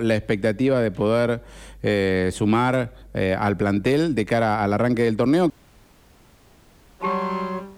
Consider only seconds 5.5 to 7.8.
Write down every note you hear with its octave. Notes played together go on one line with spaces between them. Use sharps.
F#3 G3 G4 A5 B5 C6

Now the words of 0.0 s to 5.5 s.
la expectativa de poder eh, sumar eh, al plantel de cara al arranque del torneo,